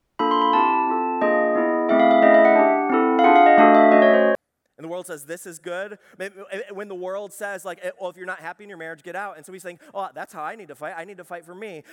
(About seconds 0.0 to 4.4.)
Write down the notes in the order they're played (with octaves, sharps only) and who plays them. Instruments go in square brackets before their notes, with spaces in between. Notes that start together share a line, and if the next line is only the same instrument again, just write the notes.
[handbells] A#3 D4 F4 A4 B5
C6
B5
C4 E4 G4 A5
C4 F4 A4
A#3 D4 F4 G#4 D#5
B3 E4 G#4
A3 C4 E4 G#4 E5
F5
E5
A3 C#4 E4 G#4 D#5
E5
F#5
D4 G4
C4 E4 A4
F5
D4 F4 G#4 F#5
F5
D#5
A3 D4 F#4 A4 F5
E5
A3 C#4 F#4 D#5
C#5
C5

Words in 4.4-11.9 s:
And the world says this is good. When the world says, like, eh, well, if you're not happy in your marriage, get out. And so he's saying, oh, that's how I need to fight. I need to fight for me.